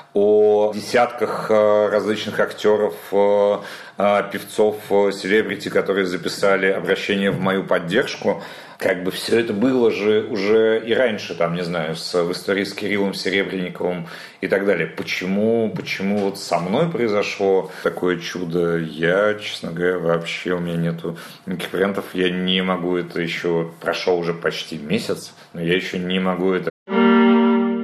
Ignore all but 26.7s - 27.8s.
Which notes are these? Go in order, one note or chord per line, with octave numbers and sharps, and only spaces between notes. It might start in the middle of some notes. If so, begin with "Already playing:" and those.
G3 A#3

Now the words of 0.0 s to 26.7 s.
о десятках э, различных актеров, э, э, певцов, селебрити, которые записали обращение в мою поддержку как бы все это было же уже и раньше, там, не знаю, с, в истории с Кириллом Серебренниковым и так далее. Почему, почему вот со мной произошло такое чудо, я, честно говоря, вообще у меня нету никаких вариантов. Я не могу это еще, прошел уже почти месяц, но я еще не могу это